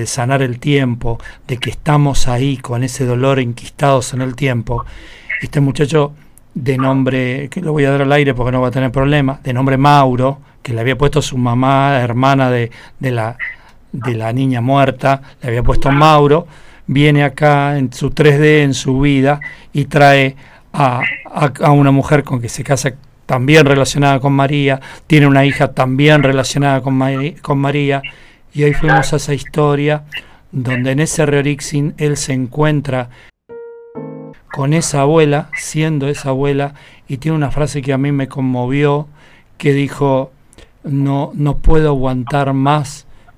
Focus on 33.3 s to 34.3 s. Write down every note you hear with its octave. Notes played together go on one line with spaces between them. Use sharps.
A#4
D#3 A3 C4 A4